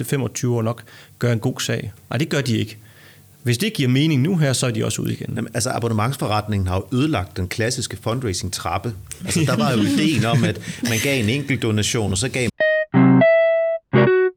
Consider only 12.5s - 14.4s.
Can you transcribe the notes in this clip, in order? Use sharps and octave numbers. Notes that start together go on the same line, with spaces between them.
D#5
C3 F#3 C4
E5
C3 G#3 F#4 A#4 D5
F#4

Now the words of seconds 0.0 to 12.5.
25 år nok gør en god sag. Nej, det gør de ikke. Hvis det giver mening nu her, så er de også ude igen. Jamen, altså abonnementsforretningen har jo ødelagt den klassiske fundraising-trappe. Altså, der var jo ideen om, at man gav en enkelt donation, og så gav